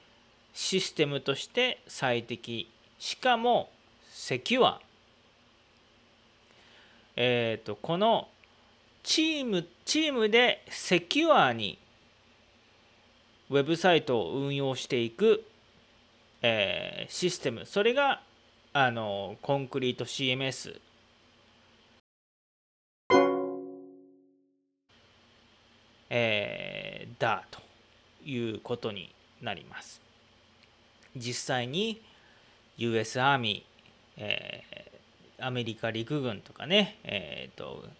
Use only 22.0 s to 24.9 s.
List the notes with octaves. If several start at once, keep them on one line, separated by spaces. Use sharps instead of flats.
C#4 F4 F#4 B4 C6